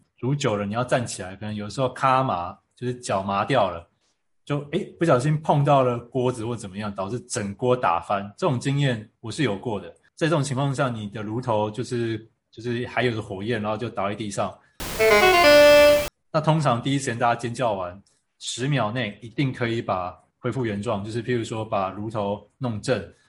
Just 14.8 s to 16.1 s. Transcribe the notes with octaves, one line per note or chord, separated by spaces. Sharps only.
A3
G#3
F#4
F4
D4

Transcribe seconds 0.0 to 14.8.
煮久了，你要站起来，可能有时候卡麻，就是脚麻掉了，就诶不小心碰到了锅子或怎么样，导致整锅打翻。这种经验我是有过的。在这种情况下，你的炉头就是就是还有个火焰，然后就倒在地上。